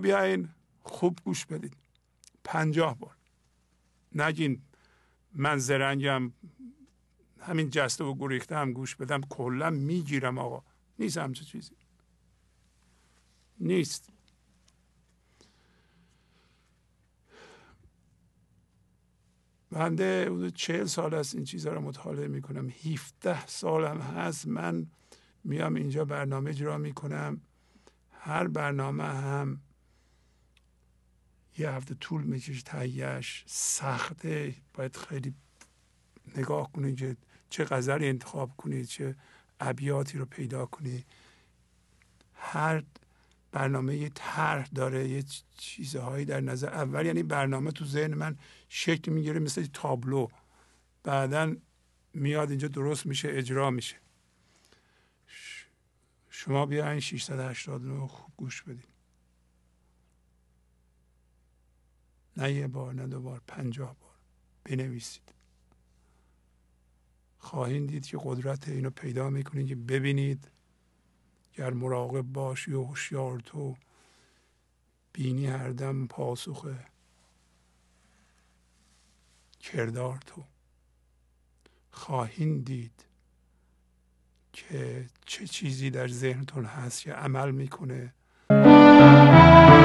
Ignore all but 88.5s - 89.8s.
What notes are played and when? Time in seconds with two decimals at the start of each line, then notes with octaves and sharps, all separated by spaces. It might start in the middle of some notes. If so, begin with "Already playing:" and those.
Already playing: C#3 G#3
88.65 B3 D4
88.99 C#3
89.33 E2 E4
89.68 D3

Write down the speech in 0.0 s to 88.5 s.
بیاین خوب گوش بدید. پنجاه بار. نگین من زرنگم همین جسته و گریخته هم گوش بدم کلا می‌گیرم آقا. نیست همچه چیزی. نیست. بنده حدود چهل سال است این چیزها رو مطالعه می‌کنم. هیفته سالم هست من میام اینجا برنامه اجرا می‌کنم. هر برنامه هم یه هفته طول می‌کشه تهیهش سخته. باید خیلی نگاه کنید که چه غزلی انتخاب کنید چه ابیاتی رو پیدا کنید هر برنامه یه طرح داره یه چیزهایی در نظر. اول یعنی برنامه تو ذهن من شکل می‌گیره مثل تابلو. بعدا میاد اینجا درست میشه اجرا میشه. شما بیاین 689 خوب گوش بدین. نه یه بار نه دو بار پنجاه بار بنویسید. خواهید دید که قدرت اینو پیدا می‌کنید که ببینید گر مراقب باشی و هوشیار تو بینی هر دم پاسخ کردار تو. خواهید دید که چه چیزی در ذهنتون هست که عمل می‌کنه